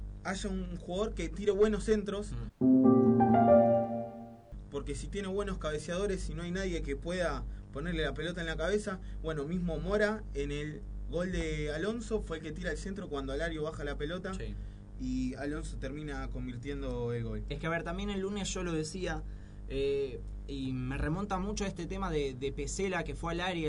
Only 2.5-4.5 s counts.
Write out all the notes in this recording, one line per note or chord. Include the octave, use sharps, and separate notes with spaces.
C3
A#2 G4
A#2
G5
A#2
F5
A#2 D5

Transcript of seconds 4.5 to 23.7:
porque si tiene buenos cabeceadores y no hay nadie que pueda ponerle la pelota en la cabeza, bueno, mismo Mora en el gol de Alonso fue el que tira el centro cuando Alario baja la pelota y Alonso termina convirtiendo el gol. Es que, a ver, también el lunes yo lo decía, eh, y me remonta mucho a este tema de, de Pesela que fue al área